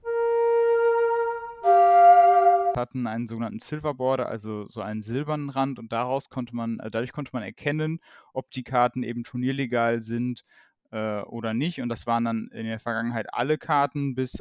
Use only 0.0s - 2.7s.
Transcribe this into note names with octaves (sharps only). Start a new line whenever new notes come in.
A#4
G4 F5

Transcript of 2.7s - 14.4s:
hatten einen sogenannten Silver Border, also so einen silbernen Rand, und daraus konnte man, äh, dadurch konnte man erkennen, ob die Karten eben turnierlegal sind äh, oder nicht. Und das waren dann in der Vergangenheit alle Karten, bis